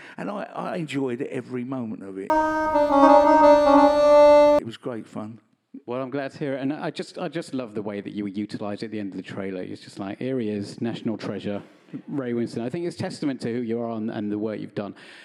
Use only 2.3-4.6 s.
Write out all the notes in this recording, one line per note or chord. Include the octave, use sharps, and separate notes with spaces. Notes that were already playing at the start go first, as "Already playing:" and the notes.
Already playing: D#4
D4
C#4
D#4
D4
D#4
D4
C#4
D4